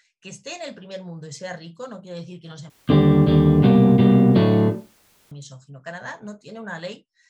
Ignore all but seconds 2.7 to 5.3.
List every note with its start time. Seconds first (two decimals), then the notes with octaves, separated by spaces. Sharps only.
2.89 D#2 D3 G3
3.26 D#2 D3 G3
3.63 C2 B2 G3 A#3
3.99 C2 B2 G3 A#3
4.36 A2 F#3 A3 D4